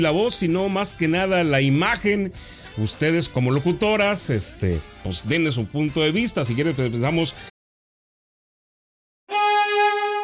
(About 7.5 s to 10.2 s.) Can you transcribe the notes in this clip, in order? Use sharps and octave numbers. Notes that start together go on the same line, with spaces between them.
G#4